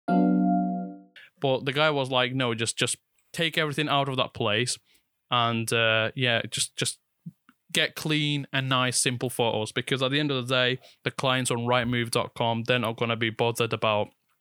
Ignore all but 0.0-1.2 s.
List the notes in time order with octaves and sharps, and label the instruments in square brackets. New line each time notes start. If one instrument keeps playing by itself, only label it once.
[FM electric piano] F#3 B3 D4 F5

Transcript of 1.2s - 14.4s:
but the guy was like, "No, just just take everything out of that place." and uh, yeah, just just get clean and nice, simple photos. Because at the end of the day, the clients on Rightmove.com they're not going to be bothered about